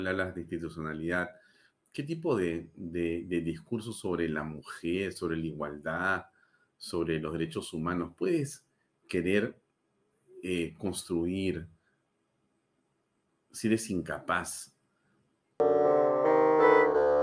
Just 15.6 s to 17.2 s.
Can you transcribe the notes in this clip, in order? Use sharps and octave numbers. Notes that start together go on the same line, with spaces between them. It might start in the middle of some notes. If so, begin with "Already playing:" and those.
Already playing: F#2 D3
C3
D#3
D2 A4 B4
D2